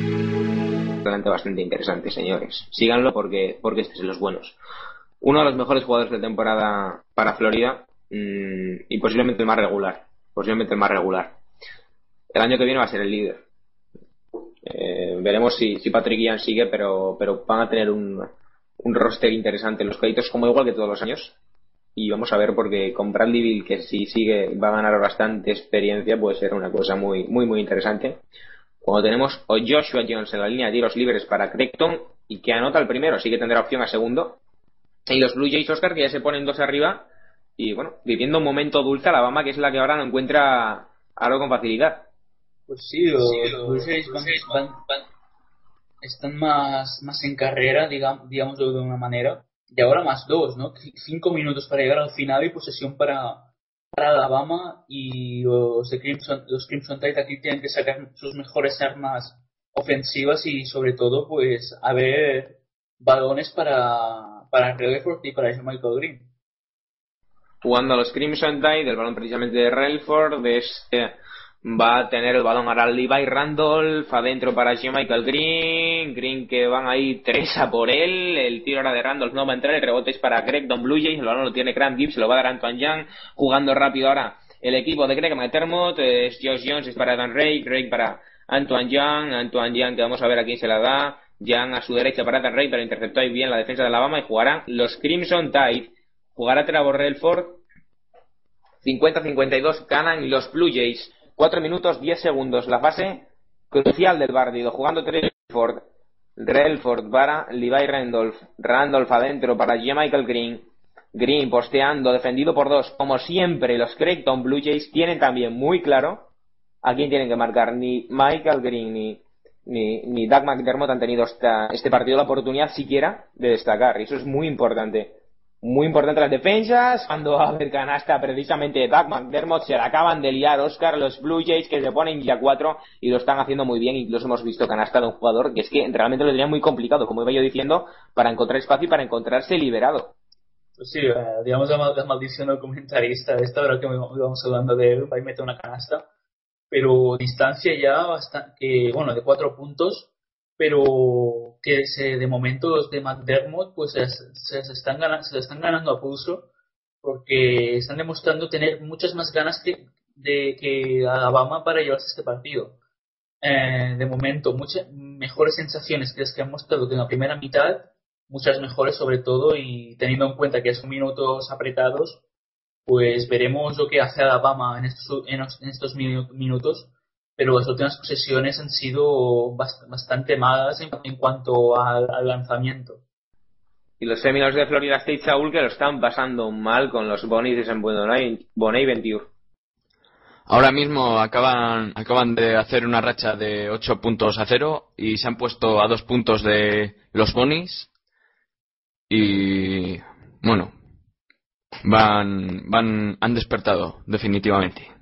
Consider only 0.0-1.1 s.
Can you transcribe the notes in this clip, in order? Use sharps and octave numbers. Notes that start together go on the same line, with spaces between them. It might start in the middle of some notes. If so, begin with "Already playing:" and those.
Already playing: A2 E3 A3 E4 G#4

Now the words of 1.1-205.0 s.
delante bastante interesante, señores. Síganlo porque, porque este es los buenos. Uno de los mejores jugadores de temporada para Florida mm, y posiblemente el más regular. Posiblemente el más regular. El año que viene va a ser el líder. Eh, veremos si, si Patrick Ian sigue, pero, pero van a tener un, un roster interesante. Los créditos como igual que todos los años. Y vamos a ver porque con Bradley que si sigue va a ganar bastante experiencia, puede ser una cosa muy, muy, muy interesante. Cuando tenemos a Joshua Jones en la línea de tiros libres para Creighton y que anota el primero, sí que tendrá opción a segundo. Y los Blue Jays Oscar que ya se ponen dos arriba y bueno, viviendo un momento dulce Alabama, que es la que ahora no encuentra algo con facilidad. Pues sí, los, Blue Jays van- van- van- están más, más en carrera, digamos, digámoslo de una manera. Y ahora más dos, ¿no? Cinco minutos para llegar al final y posesión para, para Alabama y los, de Crimson, los Crimson Tide aquí tienen que sacar sus mejores armas ofensivas y sobre todo pues a ver balones para, para Relford y para Michael Green. Jugando a los Crimson Tide, el balón precisamente de Relford, este va a tener el balón ahora Levi Randolph, adentro para Michael Green, Green que van ahí tres a por él, el tiro ahora de Randolph no va a entrar, el rebote es para Greg Don Blue Jays, el balón lo tiene Grant Gibbs, lo va a dar Antoine Young, jugando rápido ahora el equipo de Greg McDermott, es Josh Jones es para Dan Ray, Greg para Antoine Young, Antoine Young que vamos a ver a quién se la da, Young a su derecha para Dan Ray, pero interceptó ahí bien la defensa de Alabama y jugarán los Crimson Tide, jugará Trevor Relford, 50-52 ganan los Blue Jays, 4 minutos 10 segundos. La fase crucial del partido. Jugando Relford. Relford para Levi Randolph. Randolph adentro para J. Michael Green. Green posteando, defendido por dos. Como siempre, los Creighton Blue Jays tienen también muy claro a quién tienen que marcar. Ni Michael Green ni, ni, ni Doug McDermott han tenido esta, este partido la oportunidad siquiera de destacar. Y eso es muy importante muy importante las defensas. Cuando va a haber canasta precisamente de Doug McDermott, se la acaban de liar Oscar, los Blue Jays que se ponen ya cuatro y lo están haciendo muy bien. Incluso hemos visto canasta de un jugador que es que realmente lo tenía muy complicado, como iba yo diciendo, para encontrar espacio y para encontrarse liberado. Pues sí, eh, digamos la, maldición del comentarista, esta hora que íbamos hablando de va a meter una canasta, pero distancia ya bastante, bueno, de cuatro puntos, pero que se, de momento los de McDermott pues se, están ganando, se están ganando a pulso porque están demostrando tener muchas más ganas que, de que Alabama para llevarse este partido. Eh, de momento, muchas mejores sensaciones que las que han mostrado que en la primera mitad, muchas mejores sobre todo y teniendo en cuenta que son minutos apretados, pues veremos lo que hace Alabama en estos, en estos minutos pero las últimas posesiones han sido bastante malas en, cuanto al, lanzamiento. Y los Seminoles de Florida State Saúl que lo están pasando mal con los Bonnies de San Bonaventure. Ahora mismo acaban, acaban de hacer una racha de 8 puntos a 0 y se han puesto a 2 puntos de los Bonnies. Y bueno, van, van, han despertado definitivamente